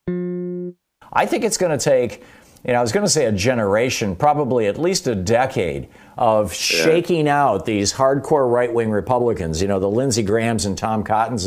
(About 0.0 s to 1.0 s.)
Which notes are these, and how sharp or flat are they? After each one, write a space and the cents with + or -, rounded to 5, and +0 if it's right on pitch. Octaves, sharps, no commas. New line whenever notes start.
F3 +35